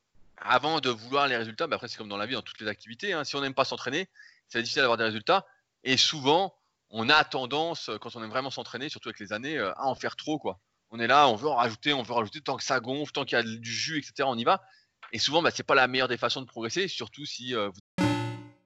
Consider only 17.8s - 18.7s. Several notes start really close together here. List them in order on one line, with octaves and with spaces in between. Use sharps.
F#3 D4 A#2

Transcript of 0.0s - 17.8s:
avant de vouloir les résultats. Mais après, c'est comme dans la vie, dans toutes les activités. Hein. Si on n'aime pas s'entraîner, c'est difficile d'avoir des résultats. Et souvent, on a tendance, quand on aime vraiment s'entraîner, surtout avec les années, euh, à en faire trop. quoi. On est là, on veut en rajouter, on veut rajouter tant que ça gonfle, tant qu'il y a du jus, etc. On y va. Et souvent, bah, c'est pas la meilleure des façons de progresser, surtout si euh, vous